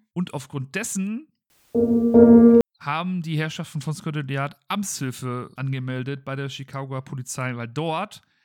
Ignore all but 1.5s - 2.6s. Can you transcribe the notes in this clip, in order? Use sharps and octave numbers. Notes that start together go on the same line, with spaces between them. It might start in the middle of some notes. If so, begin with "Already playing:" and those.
A#3
A#3